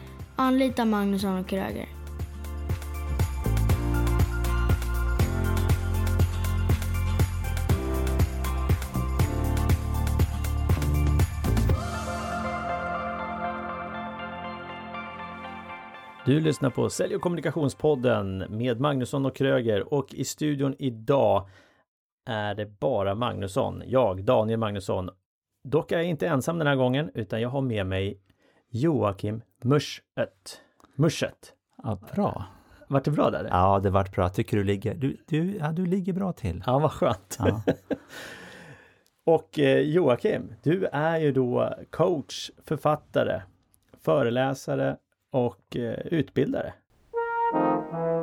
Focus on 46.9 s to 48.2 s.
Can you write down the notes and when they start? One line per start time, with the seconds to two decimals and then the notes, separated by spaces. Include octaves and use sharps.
47.15 A#4
47.52 D#3 F3 A3 C4 D#4
47.90 E3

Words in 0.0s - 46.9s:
anlita Magnusson och Kröger. Du lyssnar på Sälj och kommunikationspodden med Magnusson och Kröger och i studion idag är det bara Magnusson, jag, Daniel Magnusson. Dock är jag inte ensam den här gången utan jag har med mig Joakim Muschet. Muschet. Ja, bra. Vart det bra där? Ja, det vart bra. Jag tycker du ligger, du, du, ja, du ligger bra till. Ja, vad skönt. Ja. och eh, Joakim, du är ju då coach, författare, föreläsare och eh, utbildare